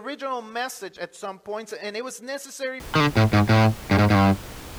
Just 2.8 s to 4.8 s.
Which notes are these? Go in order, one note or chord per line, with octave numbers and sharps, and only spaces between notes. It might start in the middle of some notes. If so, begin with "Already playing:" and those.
D#3
D3
A2
G#2
A2
G2
G#2
G#2
G2